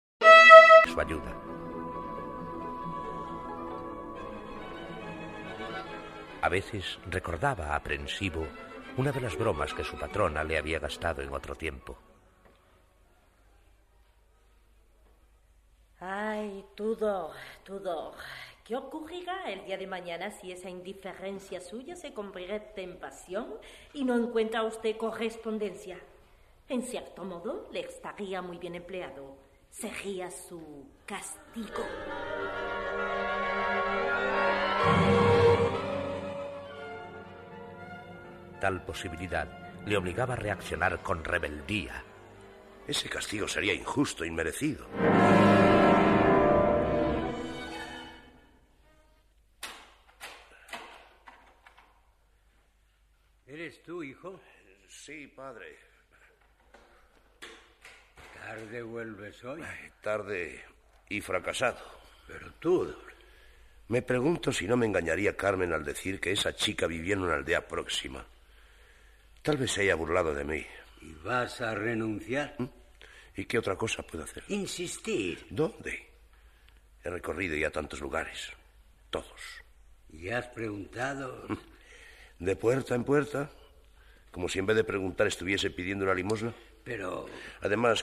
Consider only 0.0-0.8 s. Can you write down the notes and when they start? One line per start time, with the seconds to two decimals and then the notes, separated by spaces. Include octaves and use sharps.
0.23 E5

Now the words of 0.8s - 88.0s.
su ayuda. A veces recordaba aprensivo una de las bromas que su patrona le había gastado en otro tiempo. Ay, Tudor, Tudor, ¿qué ocurrirá el día de mañana si esa indiferencia suya se convierte en pasión y no encuentra usted correspondencia? En cierto modo, le estaría muy bien empleado. Sería su castigo. Tal posibilidad le obligaba a reaccionar con rebeldía. Ese castigo sería injusto, inmerecido. Hijo? Sí, padre. Tarde vuelves hoy. Tarde y fracasado. Pero tú, Me pregunto si no me engañaría Carmen al decir que esa chica vivía en una aldea próxima. Tal vez se haya burlado de mí. ¿Y vas a renunciar? ¿Mm? ¿Y qué otra cosa puedo hacer? Insistir. ¿Dónde? He recorrido ya tantos lugares. Todos. ¿Y has preguntado? De puerta en puerta. Como si en vez de preguntar estuviese pidiendo una limosna. Pero... Además,